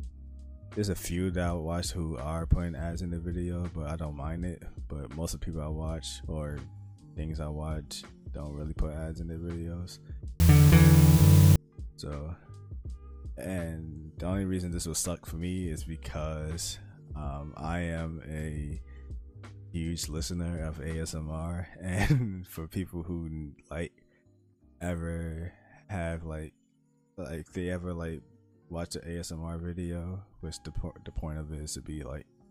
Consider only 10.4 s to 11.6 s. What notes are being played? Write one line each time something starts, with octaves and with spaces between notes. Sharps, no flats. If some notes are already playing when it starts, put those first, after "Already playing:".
Already playing: E2
D3
E2 D3 E3
F#2 D3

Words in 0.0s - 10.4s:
there's a few that I watch who are putting ads in the video, but I don't mind it. But most of the people I watch or things I watch don't really put ads in their videos.